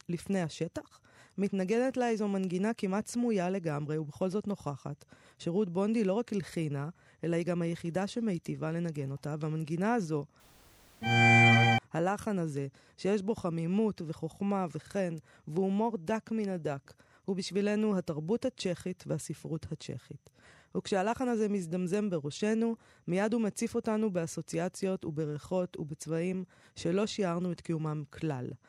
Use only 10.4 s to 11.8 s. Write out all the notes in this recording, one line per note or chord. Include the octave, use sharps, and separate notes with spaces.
A#2 G5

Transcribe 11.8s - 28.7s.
הלחן הזה, שיש בו חמימות וחוכמה וחן, והומור דק מן הדק, הוא בשבילנו התרבות הצ'כית והספרות הצ'כית. וכשהלחן הזה מזדמזם בראשנו, מיד הוא מציף אותנו באסוציאציות ובריחות ובצבעים שלא שיערנו את קיומם כלל,